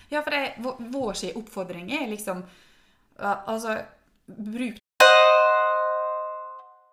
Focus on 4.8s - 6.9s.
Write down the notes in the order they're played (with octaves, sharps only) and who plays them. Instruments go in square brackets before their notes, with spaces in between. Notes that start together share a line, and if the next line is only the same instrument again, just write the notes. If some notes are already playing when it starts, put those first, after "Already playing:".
[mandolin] C5 D#5 F#5